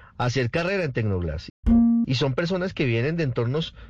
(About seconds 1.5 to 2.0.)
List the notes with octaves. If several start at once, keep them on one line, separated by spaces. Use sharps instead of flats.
A#3